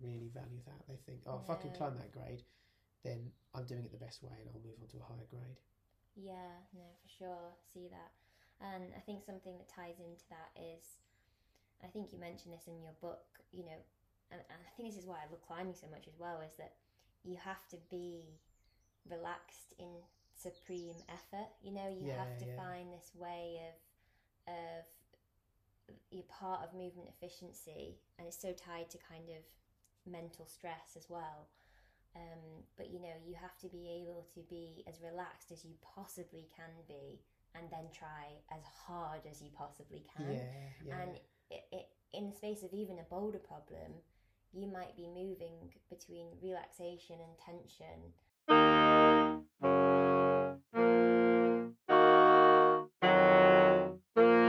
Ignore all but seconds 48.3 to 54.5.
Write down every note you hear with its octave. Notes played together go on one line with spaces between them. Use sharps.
D#2 D#3 A#3 D#4
F#2 C#3 F#3 C#4
A#2 F3 A#3
D#3 A#3 D#4 F#4
F2 D#3 F#3
A#2 F3 A#3